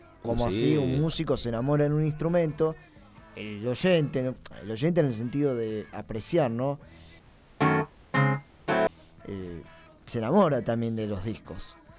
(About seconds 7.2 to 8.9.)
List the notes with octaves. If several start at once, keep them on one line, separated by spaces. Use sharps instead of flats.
F#2 D#3 A3 C#4 F#4
C#3 G#3 C4
A2 F#3 A3 C4 E4